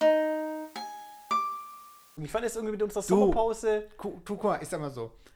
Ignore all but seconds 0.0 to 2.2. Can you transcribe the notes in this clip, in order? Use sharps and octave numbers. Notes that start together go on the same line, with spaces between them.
D#4
G#5
D6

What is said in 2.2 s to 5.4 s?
Ich fand jetzt irgendwie mit unserer Du. Sommerpause. Du, guck mal, ich sag mal so.